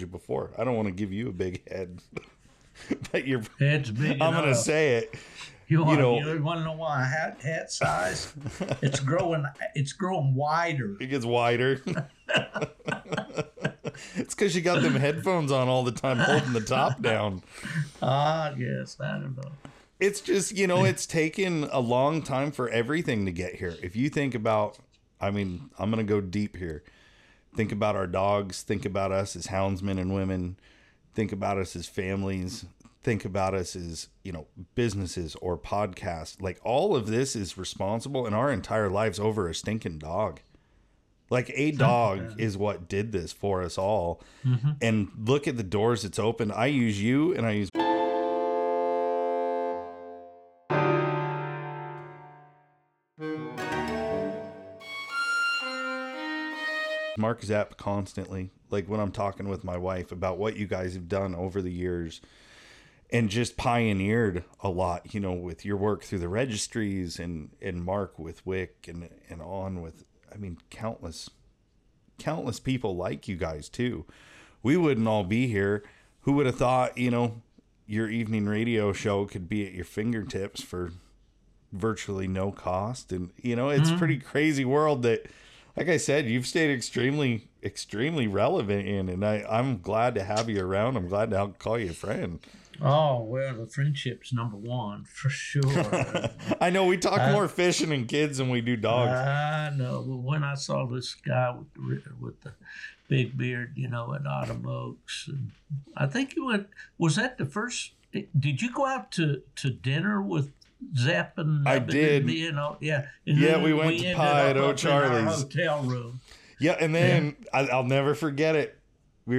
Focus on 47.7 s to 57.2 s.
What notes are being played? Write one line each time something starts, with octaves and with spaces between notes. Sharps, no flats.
F2 F3 E4 A5
D3 F#3 D4 D#4 F4 G4
D#3
B2
D#4 F#4 C#5 D#5
D#2 E5 G5 A#5
A3
G2
C#6
F6
C4
D#4
D#5